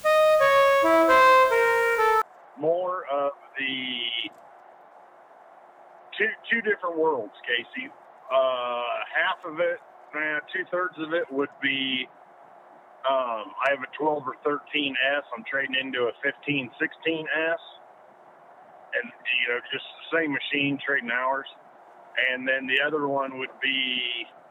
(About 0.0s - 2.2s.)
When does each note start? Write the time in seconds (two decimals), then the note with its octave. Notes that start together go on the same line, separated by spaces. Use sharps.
0.05 D#5
0.40 C#5
0.84 E4
1.09 C5
1.51 A#4
1.98 A4